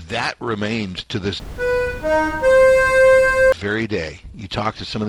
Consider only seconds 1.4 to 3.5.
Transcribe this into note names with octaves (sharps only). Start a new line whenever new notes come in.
B4
D#4
C5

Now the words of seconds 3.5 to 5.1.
very day. You talk to some of